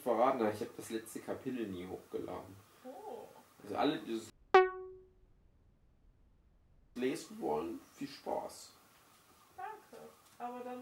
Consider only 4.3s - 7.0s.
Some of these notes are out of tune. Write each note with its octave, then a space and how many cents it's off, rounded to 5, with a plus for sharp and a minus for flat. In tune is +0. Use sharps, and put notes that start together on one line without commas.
F#4 +10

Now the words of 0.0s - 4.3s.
verraten, aber ich habe das letzte Kapitel nie hochgeladen. Oh. Also alle, die das